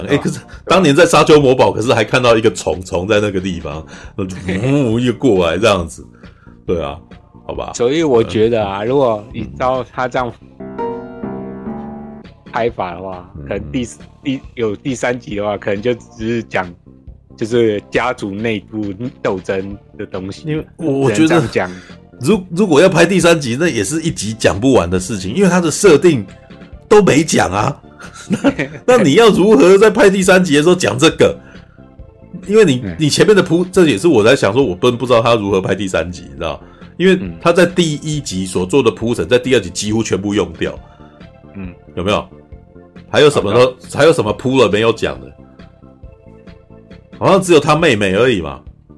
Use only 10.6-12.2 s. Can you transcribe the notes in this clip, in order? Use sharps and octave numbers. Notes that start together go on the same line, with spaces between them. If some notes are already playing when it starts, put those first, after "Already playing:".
Already playing: C2
B2 A#4
C2
D2